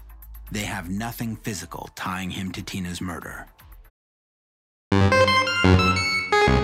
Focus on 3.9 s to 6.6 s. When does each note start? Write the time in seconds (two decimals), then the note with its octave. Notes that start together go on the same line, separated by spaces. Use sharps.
4.92 G2
5.12 C5
5.28 C6
5.47 F6
5.64 F#2
5.79 E6
5.96 C#7
6.32 G#4
6.47 C2